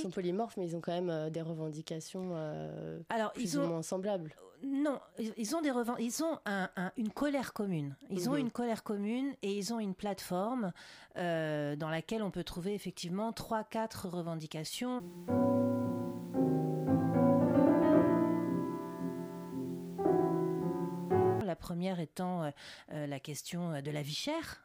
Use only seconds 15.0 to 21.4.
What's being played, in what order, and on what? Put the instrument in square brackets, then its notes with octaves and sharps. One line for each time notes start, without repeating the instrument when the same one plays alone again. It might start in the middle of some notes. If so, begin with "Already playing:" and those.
Already playing: [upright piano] F3
A2 F#3 B3 C#4
A#2 F3
C3 D#3 F#3 C4
A2 E3 C4
B3 C#4
A#2 F3 D4
C#4
C4 D4
D4 E4
D#4
A#2 F3 D4 E4
C3 F3
C3 F3
C3 F3
G4
C#3 E3 E4 F#4
C#3 F3
A2 F#3 F#4 G#4